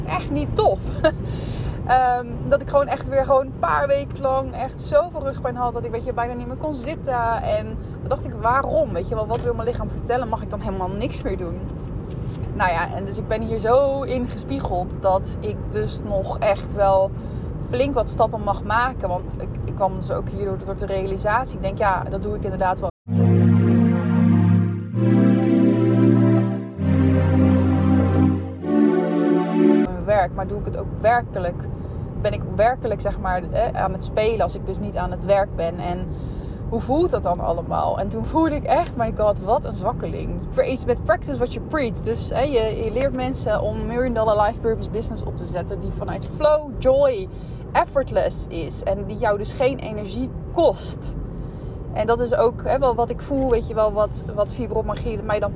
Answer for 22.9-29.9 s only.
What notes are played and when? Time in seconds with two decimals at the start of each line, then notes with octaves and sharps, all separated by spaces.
23.06 G#2 F3 A#3
24.90 A#2 G3 C4 E4
26.75 F#2 D#3 G3 C4
28.58 F3 A3 D4 F#4